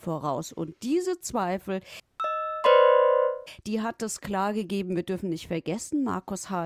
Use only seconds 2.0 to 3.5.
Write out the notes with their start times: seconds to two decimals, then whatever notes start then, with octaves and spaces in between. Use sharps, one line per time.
2.20 D#5 E6
2.64 B4 C5 D5 D#5 B5 C6